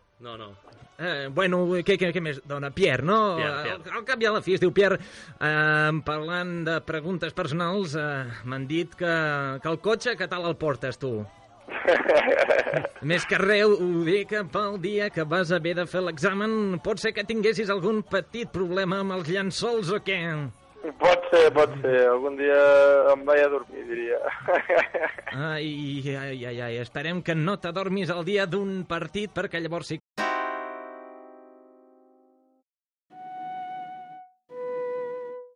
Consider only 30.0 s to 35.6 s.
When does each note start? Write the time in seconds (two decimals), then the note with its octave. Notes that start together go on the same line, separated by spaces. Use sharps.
30.18 C4 D#4 E4 F#4 G4
33.15 F#5
34.54 B4